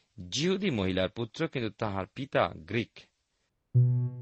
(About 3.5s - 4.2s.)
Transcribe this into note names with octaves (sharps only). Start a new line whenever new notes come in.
B2